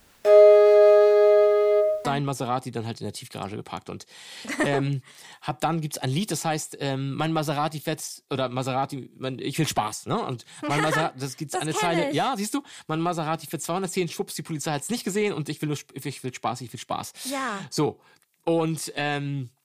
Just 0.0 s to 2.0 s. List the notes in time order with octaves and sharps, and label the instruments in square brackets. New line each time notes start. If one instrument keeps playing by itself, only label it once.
[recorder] G#4 [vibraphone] D#5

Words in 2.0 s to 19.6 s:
seinen Maserati dann halt in der Tiefgarage geparkt und ähm, hab dann gibt's ein Lied, das heißt ähm, mein Maserati fährt oder Maserati, mein, ich will Spaß, ne? Und mein Maserati, das gibt's Das eine Zeile, ich. ja, siehst du, mein Maserati fährt 210, schwupps, die Polizei hat's nicht gesehen und ich will nur, ich will Spaß, ich will Spaß. Ja. So und ähm,